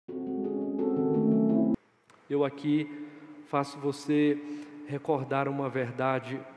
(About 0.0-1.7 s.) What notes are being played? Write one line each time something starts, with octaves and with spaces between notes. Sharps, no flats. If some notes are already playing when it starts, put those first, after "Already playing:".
C4 F#4 A4
G#3
C#4 G#4
G#3
C4 F#4 A4
D#3
A3 C#4
F#3
C4 E4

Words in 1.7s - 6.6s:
Eu aqui faço você recordar uma verdade